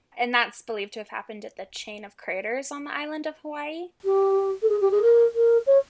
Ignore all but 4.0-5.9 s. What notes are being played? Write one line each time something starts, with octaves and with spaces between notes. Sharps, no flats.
G4
A4
G#4
G4
G#4
A#4
A#4
C#5